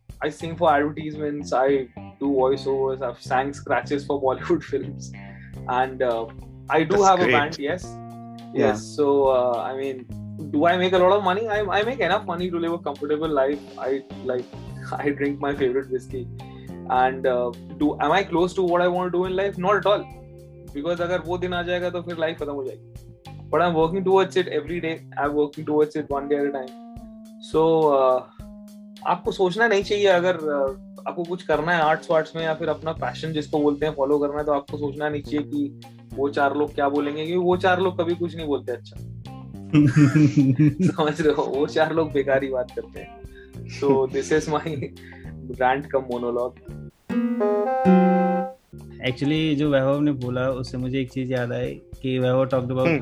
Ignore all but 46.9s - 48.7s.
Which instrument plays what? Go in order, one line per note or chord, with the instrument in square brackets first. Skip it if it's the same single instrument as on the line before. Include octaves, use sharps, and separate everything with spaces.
[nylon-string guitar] A#3 B3
[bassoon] G#3
C4
[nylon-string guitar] F#3 F4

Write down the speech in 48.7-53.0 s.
actually जो वैभव ने बोला उससे मुझे एक चीज़ याद आई कि Vaibhav talked about